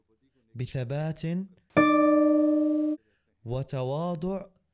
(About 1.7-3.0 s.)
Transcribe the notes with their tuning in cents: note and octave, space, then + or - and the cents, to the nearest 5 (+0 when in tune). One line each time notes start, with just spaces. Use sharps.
D#4 -35 D5 +0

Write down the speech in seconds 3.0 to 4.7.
وتواضع